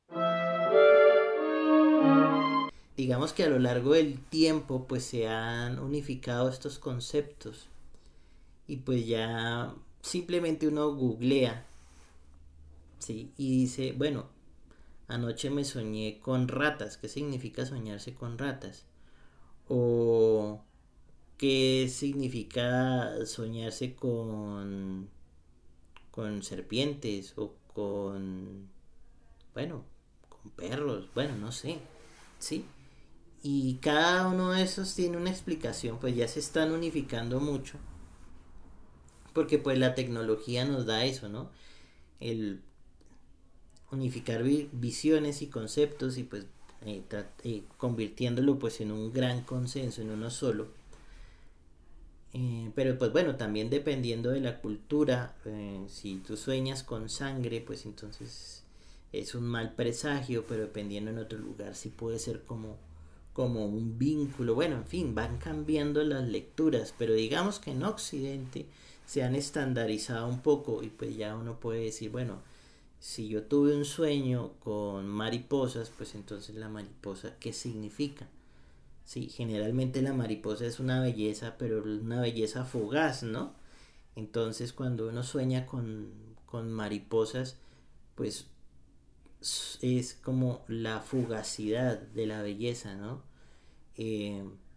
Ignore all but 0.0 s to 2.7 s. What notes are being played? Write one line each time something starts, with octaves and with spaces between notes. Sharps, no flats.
F3 E5
G4 A4 D5 F5
D#4 C#5
D#3 C#4 D#5
C6